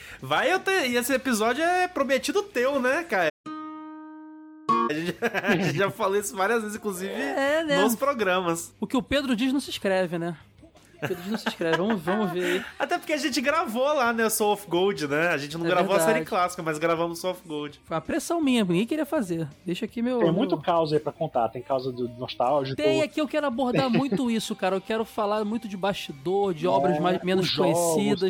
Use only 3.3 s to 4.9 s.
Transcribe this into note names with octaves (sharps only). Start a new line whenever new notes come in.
D#4
A#3 F4 C#6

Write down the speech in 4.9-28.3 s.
A gente, a gente já falou isso várias vezes, inclusive, É, né? nos programas. O que o Pedro diz não se escreve, né? Diz não se escreve. Vamos, vamos ver aí. Até porque a gente gravou lá, né, Soul of Gold, né? A gente não É gravou a verdade. série clássica, mas gravamos Soul of Gold. Foi uma pressão minha, ninguém queria fazer. Deixa aqui meu. Tem meu- muito caos aí pra contar. Tem causa do nostálgico. Tem aqui, eu quero abordar muito isso, cara. Eu quero falar muito de bastidor, de obras É, mais, menos os jogos conhecidas.